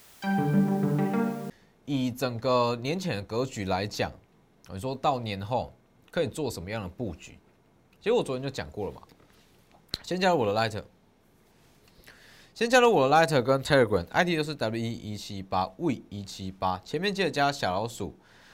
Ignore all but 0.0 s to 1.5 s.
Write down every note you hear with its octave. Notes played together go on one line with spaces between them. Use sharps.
G3 G5
D3
G3
G3
D3
G3
A#3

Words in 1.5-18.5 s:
以整个年前的格局来讲，你说到年后可以做什么样的布局？其实我昨天就讲过了嘛，先加入我的 Lighter，先加入我的 Lighter 跟 Telegram，ID 就是 W 一一七八 V 一七八，前面记得加小老鼠。